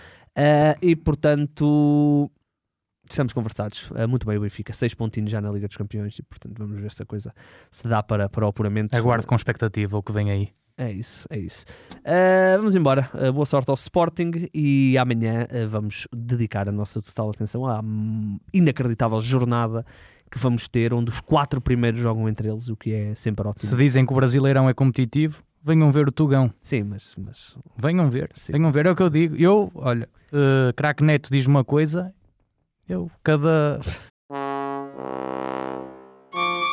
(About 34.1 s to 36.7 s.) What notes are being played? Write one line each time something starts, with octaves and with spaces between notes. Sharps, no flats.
C#3
C2
F3 C#6 D6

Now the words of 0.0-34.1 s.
Uh, e portanto, estamos conversados. Uh, muito bem o Benfica, 6 pontinhos já na Liga dos Campeões e portanto vamos ver se a coisa se dá para, para o apuramento. Aguardo com expectativa o que vem aí. É isso, é isso. Uh, vamos embora. Uh, boa sorte ao Sporting e amanhã uh, vamos dedicar a nossa total atenção à inacreditável jornada que vamos ter, onde os quatro primeiros jogam entre eles, o que é sempre ótimo. Se dizem que o Brasileirão é competitivo, venham ver o Tugão. Sim, mas, mas Venham ver. Sim. Venham ver, é o que eu digo. Eu, olha, uh, Crack Neto diz uma coisa, eu, cada,